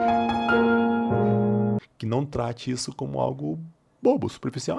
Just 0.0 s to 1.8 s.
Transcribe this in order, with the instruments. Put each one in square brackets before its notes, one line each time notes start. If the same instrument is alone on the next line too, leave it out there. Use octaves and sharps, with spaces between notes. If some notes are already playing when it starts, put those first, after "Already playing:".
Already playing: [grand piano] A#3 F4 A#4 [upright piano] F5
[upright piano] G#5
G#5
[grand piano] A#3 F4 A#4 [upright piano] F6
[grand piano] A#2 G#3 F4 A#4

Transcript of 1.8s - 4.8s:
Que não trate isso como algo bobo, superficial.